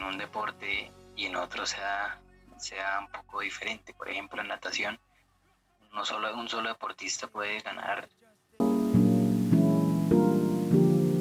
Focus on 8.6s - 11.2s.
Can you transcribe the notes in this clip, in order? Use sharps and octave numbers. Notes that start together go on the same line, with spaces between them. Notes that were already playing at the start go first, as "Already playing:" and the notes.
Already playing: G3 A#3 C#4 E4 G#4
A#2 F#3 A#3 D4
E3 G#3 C#4 E4
G3 A#3 D4 F4 A#4
D3 F3 A#3 D4 G4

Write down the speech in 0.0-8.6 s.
un deporte y en otro sea, sea un poco diferente. Por ejemplo, en natación, no solo un solo deportista puede ganar